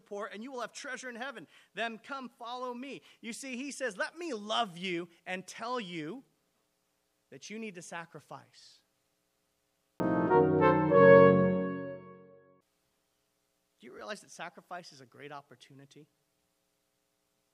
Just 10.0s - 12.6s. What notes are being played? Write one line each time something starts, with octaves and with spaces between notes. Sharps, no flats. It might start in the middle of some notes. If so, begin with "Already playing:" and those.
Already playing: C2 A#2 F3 A3 D#4
F#2 D#3 F#3 F#4 A#4
A4 C5
F#2 C#3 F#3 A3 A#4 C#5